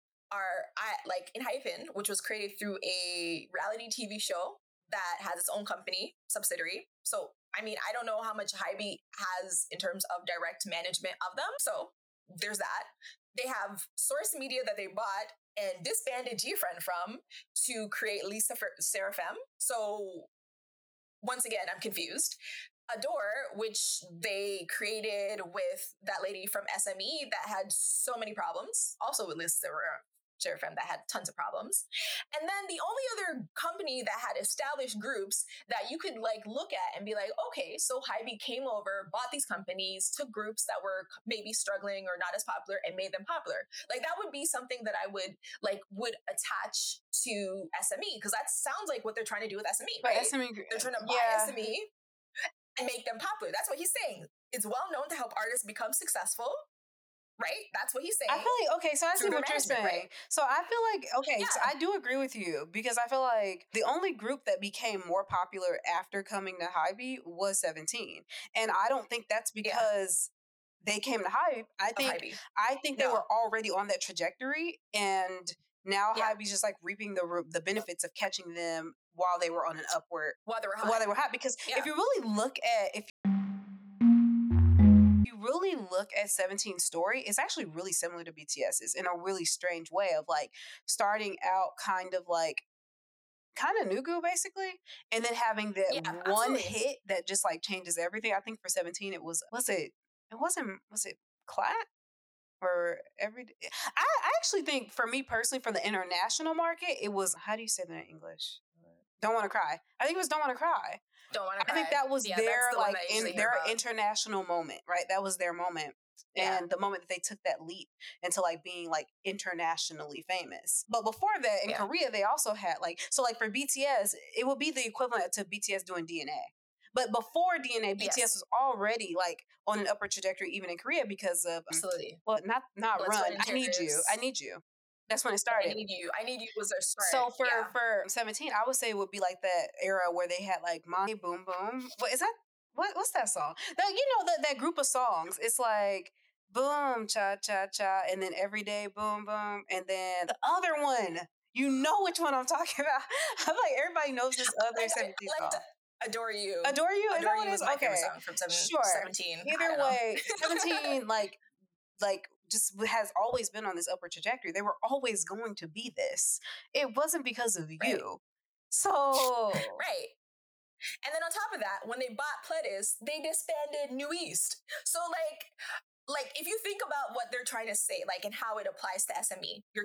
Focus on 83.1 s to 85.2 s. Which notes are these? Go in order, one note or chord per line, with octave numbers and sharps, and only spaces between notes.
G3
A#3
F2
G#3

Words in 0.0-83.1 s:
are I like ENHYPEN, which was created through a reality TV show that has its own company subsidiary. So I mean, I don't know how much Hybe has in terms of direct management of them. So there's that. They have Source Media that they bought and disbanded GFriend from to create LE SSERAFIM. So once again, I'm confused. ADOR, which they created with that lady from SME that had so many problems, also with LE SSERAFIM that had tons of problems. And then the only other company that had established groups that you could like look at and be like, okay, so Hybe came over, bought these companies, took groups that were maybe struggling or not as popular and made them popular. Like that would be something that I would like would attach to SME because that sounds like what they're trying to do with SME, right? But SME, they're trying to buy yeah. SME and make them popular. That's what he's saying. It's well known to help artists become successful right? That's what he's saying. I feel like okay, so I see what you're saying. Right? So I feel like okay, yeah. so I do agree with you because I feel like the only group that became more popular after coming to Hybe was 17. And I don't think that's because yeah. they came to Hybe. I think I think no. they were already on that trajectory and now yeah. Hybe's just like reaping the the benefits of catching them while they were on an upward while they were hot. while they were hot because yeah. if you really look at if